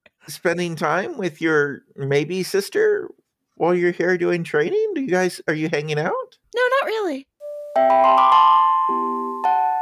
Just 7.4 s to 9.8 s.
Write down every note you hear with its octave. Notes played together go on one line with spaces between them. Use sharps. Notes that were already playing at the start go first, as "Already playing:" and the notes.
Already playing: D5
C4 G4 E5 G5
G5 B5
A5 C6
B5 D6
A5 C6
B3 E4 G4
F#5 A5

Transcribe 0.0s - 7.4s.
spending time with your maybe sister while you're here doing training? Do you guys are you hanging out? No, not really.